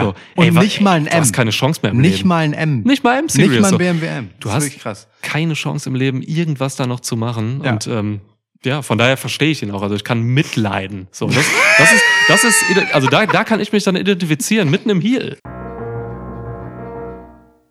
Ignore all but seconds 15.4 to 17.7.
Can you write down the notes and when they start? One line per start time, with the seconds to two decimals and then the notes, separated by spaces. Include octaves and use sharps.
15.45 B1
15.61 A#3
15.78 A#2
15.95 B1
16.11 B1
16.28 A#2
16.45 B1
16.62 B1
16.79 A#3
16.95 B1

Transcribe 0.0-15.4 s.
so. Und wa- nicht mal ein Du hast M. keine Chance mehr im Nicht Leben. mal ein M. Nicht mal M Series. Nicht mal ein. BMW M. Du hast keine Chance im Leben, irgendwas da noch zu machen. Ja. Und ähm, ja, von daher verstehe ich ihn auch. Also ich kann mitleiden. So, das, das ist, das ist, also da, da kann ich mich dann identifizieren, mitten im Heel.